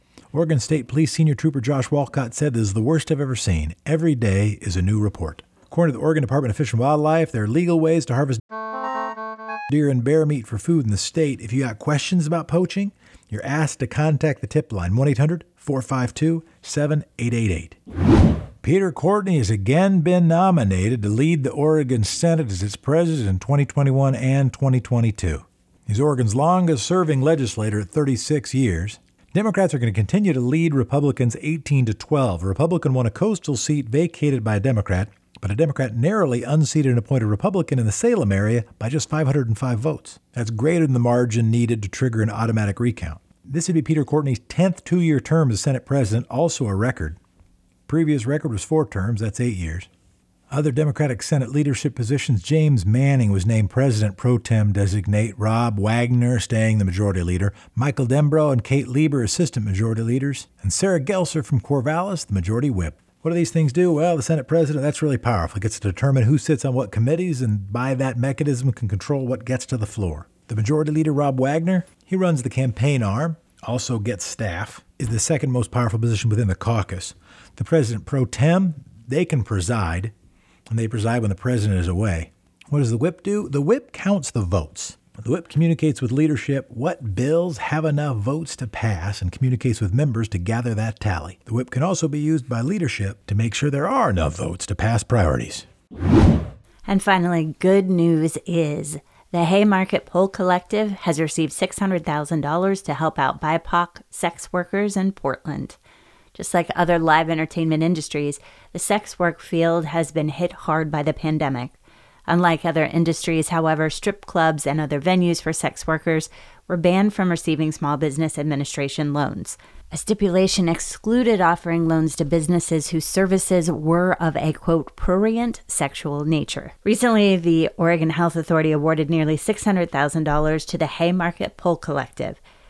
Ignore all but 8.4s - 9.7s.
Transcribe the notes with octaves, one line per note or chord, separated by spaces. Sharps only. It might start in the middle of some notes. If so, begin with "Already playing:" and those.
A3
C4
A#5
A3
A3
A3
G#5